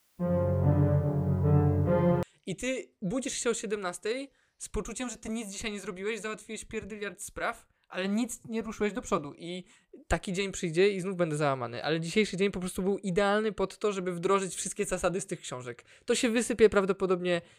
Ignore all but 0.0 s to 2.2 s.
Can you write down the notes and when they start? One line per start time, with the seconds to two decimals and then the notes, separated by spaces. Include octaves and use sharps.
0.20 F#2 C#3 F3
0.61 D3
1.03 F#2 C#3
1.44 D3
1.85 F#2 C#3 F3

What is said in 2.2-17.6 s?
i ty budzisz się o 17 z poczuciem, że ty nic dzisiaj nie zrobiłeś, załatwiłeś pierdyliard spraw, ale nic nie ruszyłeś do przodu i taki dzień przyjdzie i znów będę załamany. Ale dzisiejszy dzień po prostu był idealny pod to, żeby wdrożyć wszystkie zasady z tych książek. To się wysypie prawdopodobnie